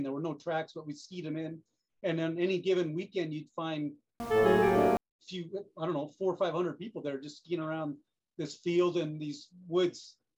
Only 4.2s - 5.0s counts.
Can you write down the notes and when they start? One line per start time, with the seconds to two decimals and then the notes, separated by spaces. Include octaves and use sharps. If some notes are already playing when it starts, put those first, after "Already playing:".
Already playing: A#3
4.29 A2 A4
4.44 F#3 G#4
4.59 A#3 G4
4.75 A3 D4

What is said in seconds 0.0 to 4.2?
There were no tracks, but we skied them in. And on any given weekend, you'd find